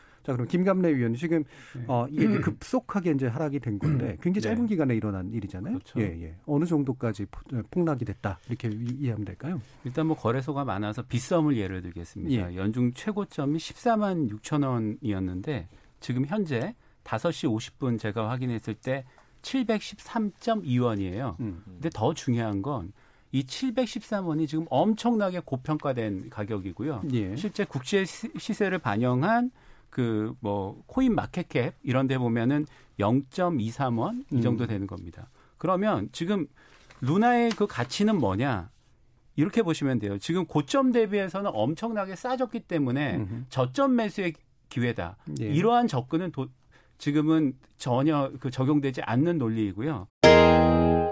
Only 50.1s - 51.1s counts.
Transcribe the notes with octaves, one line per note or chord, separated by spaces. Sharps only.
E2 C4 G#4 A#4 D#5 C6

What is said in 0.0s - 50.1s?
자, 그럼 김감래 위원님 지금 네. 어 이게 급속하게 이제 하락이 된 건데 굉장히 짧은 네. 기간에 일어난 일이잖아요. 그렇죠. 예, 예. 어느 정도까지 폭락이 됐다 이렇게 이해하면 될까요? 일단 뭐 거래소가 많아서 비썸을 예를 들겠습니다. 예. 연중 최고점이 14만 6천 원이었는데 지금 현재 5시 50분 제가 확인했을 때 713.2원이에요. 음. 근데 더 중요한 건이 713원이 지금 엄청나게 고평가된 가격이고요. 예. 실제 국제 시세를 반영한 그 뭐 코인 마켓캡 이런 데 보면은 0.23원 이 정도 음. 되는 겁니다. 그러면 지금 루나의 그 가치는 뭐냐? 이렇게 보시면 돼요. 지금 고점 대비해서는 엄청나게 싸졌기 때문에 음흠. 저점 매수의 기회다. 예. 이러한 접근은 도, 지금은 전혀 그 적용되지 않는 논리이고요.